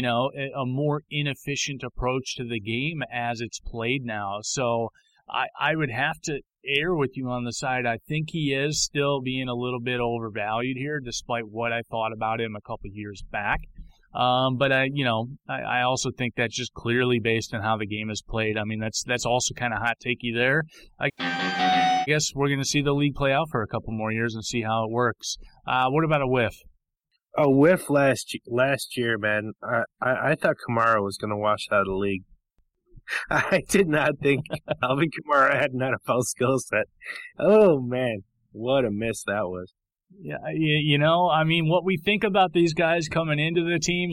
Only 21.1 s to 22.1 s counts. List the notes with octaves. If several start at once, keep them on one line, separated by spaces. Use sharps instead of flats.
F2 G5
F#2
F#2 F#5
F2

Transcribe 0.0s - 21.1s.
know, a, a more inefficient approach to the game as it's played now. So I, I would have to air with you on the side. I think he is still being a little bit overvalued here, despite what I thought about him a couple years back. Um, but I, you know, I, I, also think that's just clearly based on how the game is played. I mean, that's that's also kind of hot takey there. I